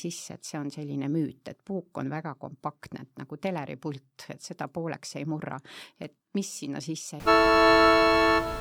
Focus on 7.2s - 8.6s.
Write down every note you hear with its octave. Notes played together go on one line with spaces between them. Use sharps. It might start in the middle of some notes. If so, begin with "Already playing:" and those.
E4 A4 C#6 E6 F6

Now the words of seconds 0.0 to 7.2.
sisse, et see on selline müüt, et puuk on väga kompaktne, et nagu teleripult, et seda pooleks ei murra. et mis sinna sisse